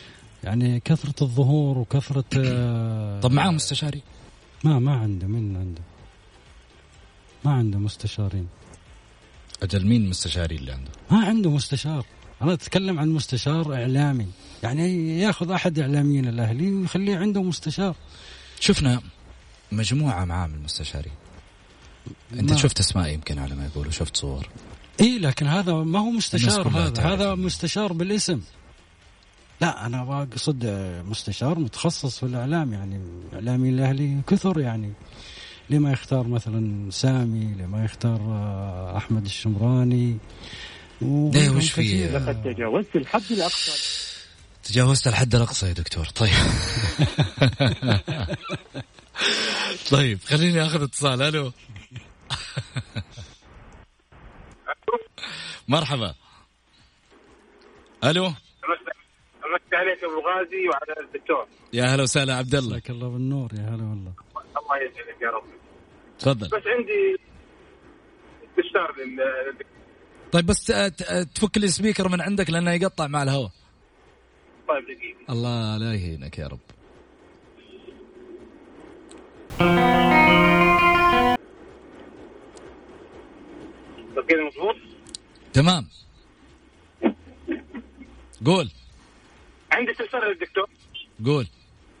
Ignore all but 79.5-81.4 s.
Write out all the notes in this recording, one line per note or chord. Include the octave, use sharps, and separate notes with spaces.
F3
B3
F3
D#4
F3
F4
F4
F4
F4
B3